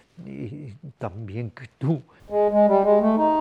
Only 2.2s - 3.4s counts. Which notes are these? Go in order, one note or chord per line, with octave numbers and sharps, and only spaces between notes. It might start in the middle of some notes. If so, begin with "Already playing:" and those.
G#3
G#3
G3
G#3
A3
D#4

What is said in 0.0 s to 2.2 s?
y también que tú